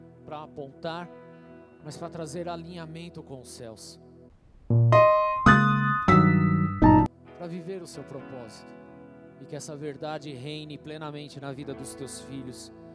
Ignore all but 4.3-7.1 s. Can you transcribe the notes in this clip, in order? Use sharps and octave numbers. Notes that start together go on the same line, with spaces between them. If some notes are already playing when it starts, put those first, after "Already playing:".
A#2
D#5 C6
C#3 G#3 A#3 D#6 F#6 A6
G2 D#3 F#3 E6 B6
G1 F#2 A#2 D#4 A5 A#5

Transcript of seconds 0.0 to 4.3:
para apontar, mas para trazer alinhamento com os céus,